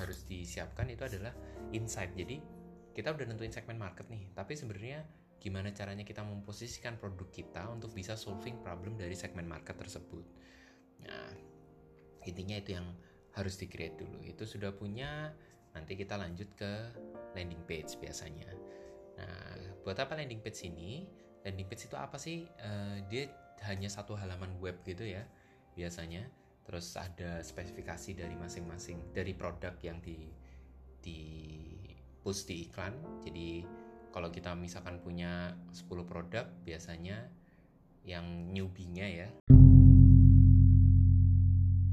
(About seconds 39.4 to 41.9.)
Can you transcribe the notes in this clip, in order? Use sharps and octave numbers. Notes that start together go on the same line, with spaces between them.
F#1 C3